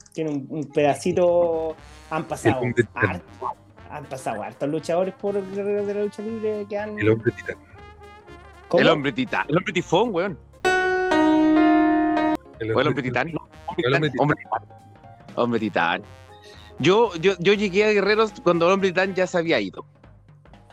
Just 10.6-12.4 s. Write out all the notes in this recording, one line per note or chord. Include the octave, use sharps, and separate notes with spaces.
F#4
D#4
F4
D#4